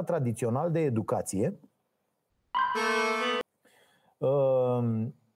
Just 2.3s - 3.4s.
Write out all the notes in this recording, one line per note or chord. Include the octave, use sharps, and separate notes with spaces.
B5 C6 G6
A3 A#3
B3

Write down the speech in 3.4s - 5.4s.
Ehm,